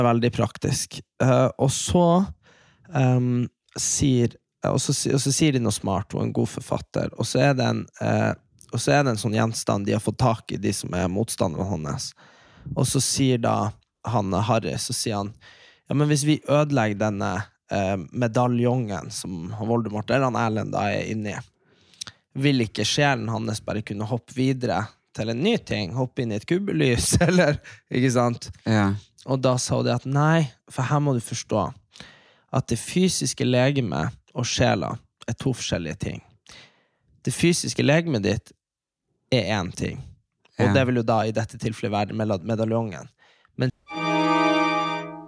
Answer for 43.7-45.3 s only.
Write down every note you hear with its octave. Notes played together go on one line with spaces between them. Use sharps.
E3 D#4 G#4 D6